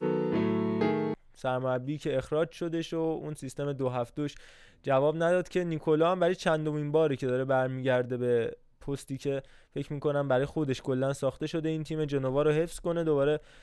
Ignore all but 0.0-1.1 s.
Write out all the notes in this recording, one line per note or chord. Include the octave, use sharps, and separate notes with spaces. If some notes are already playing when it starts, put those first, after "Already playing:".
Already playing: D#3 F#3 B3 A4
A2 F#3 A3
D#3 A3 G#4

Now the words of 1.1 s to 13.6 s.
سرمربی که اخراج شدش و اون سیستم دو هفتوش جواب نداد که نیکولا هم برای چندمین باری که داره برمیگرده به پستی که فکر می‌کنم برای خودش کلا ساخته شده این تیم جنوا رو حفظ کنه دوباره